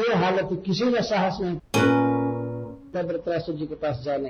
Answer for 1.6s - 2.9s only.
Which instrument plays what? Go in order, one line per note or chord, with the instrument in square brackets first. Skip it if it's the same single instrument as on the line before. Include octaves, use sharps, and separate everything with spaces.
[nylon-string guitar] A#2 A#4 B4 [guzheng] C#4